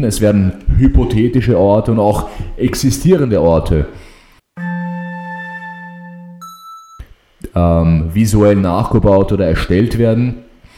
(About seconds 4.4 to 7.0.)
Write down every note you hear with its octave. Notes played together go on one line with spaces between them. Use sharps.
F3 A5
E6